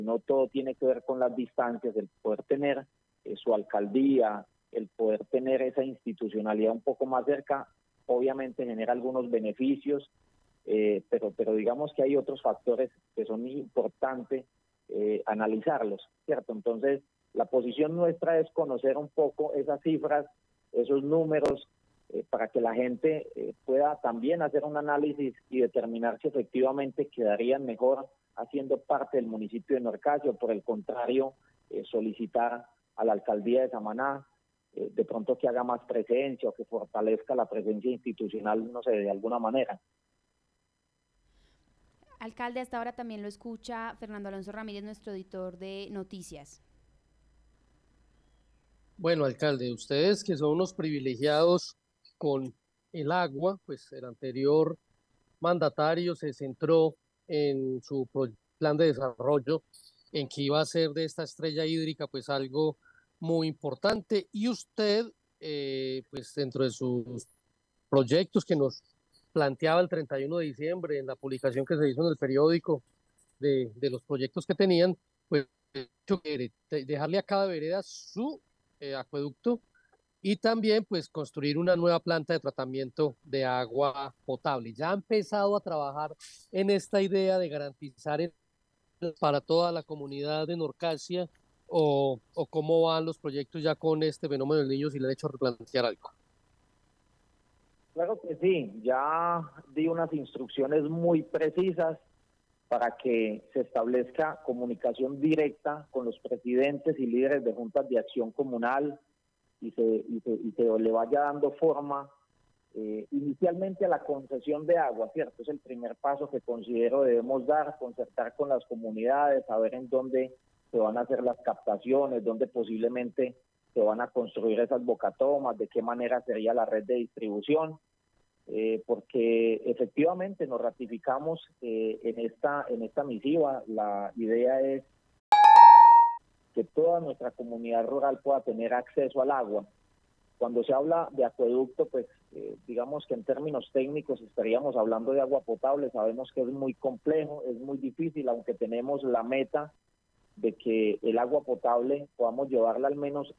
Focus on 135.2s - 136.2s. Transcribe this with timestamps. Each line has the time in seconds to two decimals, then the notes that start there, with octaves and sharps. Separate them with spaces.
135.32 G#5
135.44 A5
135.56 A#5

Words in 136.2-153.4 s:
que toda nuestra comunidad rural pueda tener acceso al agua. Cuando se habla de acueducto, pues eh, digamos que en términos técnicos estaríamos hablando de agua potable. Sabemos que es muy complejo, es muy difícil, aunque tenemos la meta de que el agua potable podamos llevarla al menos